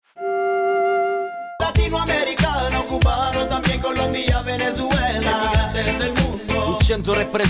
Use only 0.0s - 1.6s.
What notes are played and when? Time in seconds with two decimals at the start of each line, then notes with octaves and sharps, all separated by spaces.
0.21 G4 F5